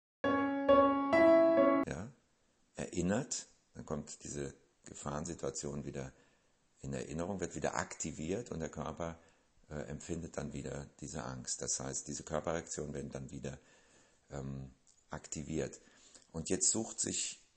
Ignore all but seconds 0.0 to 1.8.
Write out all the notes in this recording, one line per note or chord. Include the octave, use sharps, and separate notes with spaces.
C#4 C#5
C#4 C#5
E4 E5
C#4 C#5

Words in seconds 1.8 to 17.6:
ja, erinnert. Dann kommt diese Gefahrensituation wieder in Erinnerung, wird wieder aktiviert und der Körper äh, empfindet dann wieder diese Angst. Das heißt, diese Körperreaktionen werden dann wieder ähm, aktiviert. Und jetzt sucht sich